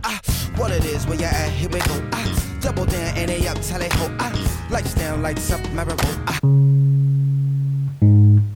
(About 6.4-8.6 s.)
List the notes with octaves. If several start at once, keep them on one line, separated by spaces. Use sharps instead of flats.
C#3
G#2